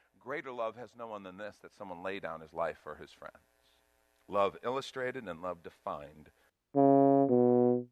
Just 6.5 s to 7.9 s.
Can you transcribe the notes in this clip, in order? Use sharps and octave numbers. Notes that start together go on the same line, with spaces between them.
C#3
B2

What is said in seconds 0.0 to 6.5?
Greater love has no one than this that someone lay down his life for his friends. Love illustrated and love defined